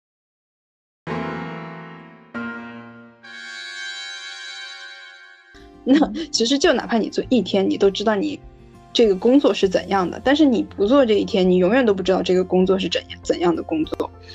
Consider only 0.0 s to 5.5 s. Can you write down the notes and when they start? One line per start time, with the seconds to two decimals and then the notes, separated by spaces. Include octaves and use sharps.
1.07 E3 F#3 A3 A#3 C4
2.34 A#2 A#3 F6
3.25 F4 F#4 C#5 G5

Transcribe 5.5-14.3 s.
那其实就哪怕你做一天，你都知道你。这个工作是怎样的？但是你不做这一天，你永远都不知道这个工作是怎样怎样的工作。